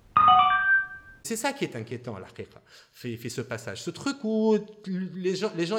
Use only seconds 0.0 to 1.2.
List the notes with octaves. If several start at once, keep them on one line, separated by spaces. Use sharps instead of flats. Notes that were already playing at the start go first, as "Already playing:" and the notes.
D#6
F#5
D6
G6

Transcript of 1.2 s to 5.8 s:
c'est ça qui est inquiétant الحقيقه في في ce passage ce truc où les gens les gens